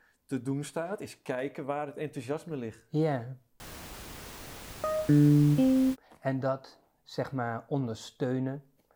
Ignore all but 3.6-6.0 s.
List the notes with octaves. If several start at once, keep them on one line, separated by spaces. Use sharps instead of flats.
D#5
D3
C4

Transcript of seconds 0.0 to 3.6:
te doen staat, is kijken waar het enthousiasme ligt. Ja,